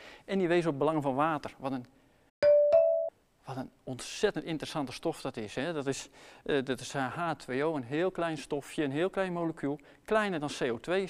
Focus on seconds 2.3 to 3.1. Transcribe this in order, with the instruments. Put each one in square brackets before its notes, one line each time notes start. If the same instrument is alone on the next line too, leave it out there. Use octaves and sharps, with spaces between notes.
[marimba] D5
E5